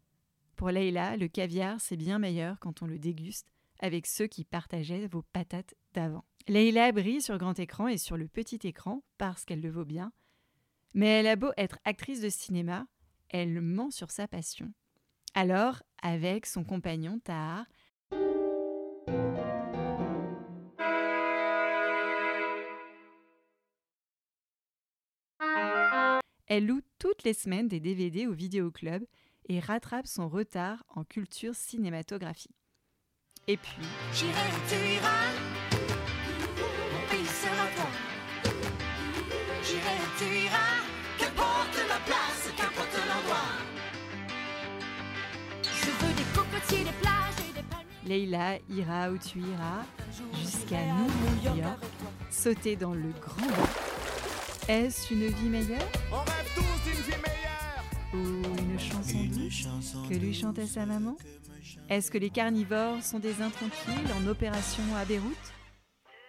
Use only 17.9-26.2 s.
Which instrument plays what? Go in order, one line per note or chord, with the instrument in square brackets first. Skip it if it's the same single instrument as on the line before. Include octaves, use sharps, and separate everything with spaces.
[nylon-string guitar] D4 D#4 G4 G#4
A#2 F3 C4 E4 B4 G5
A#3 F4 D#5
D2 E3 A#3 B3 G5
F3 F#3 A#3 D4 E4 A#4
[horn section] G#3 E4 B4
[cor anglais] D#4
G#3
F5
C4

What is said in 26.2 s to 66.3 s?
elle loue toutes les semaines des DVD au vidéoclub et rattrape son retard en culture cinématographie. Et puis, J'irai tu iras, sera toi. J'irai tu iras, qu'importe la place, qu'importe l'endroit. Je veux des cocotiers, des Leïla ira où tu iras, jusqu'à New York, sauter dans le grand bain. Est-ce une vie meilleure On rêve tous d'une vie meilleure. Ou une chanson douce que lui chantait sa maman Est-ce que les carnivores sont des intranquilles en opération à Beyrouth?